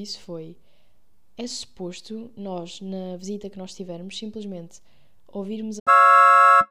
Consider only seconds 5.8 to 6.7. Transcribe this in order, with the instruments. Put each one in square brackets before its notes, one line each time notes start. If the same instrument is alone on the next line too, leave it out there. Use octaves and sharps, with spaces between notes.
[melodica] C#5 F5 E6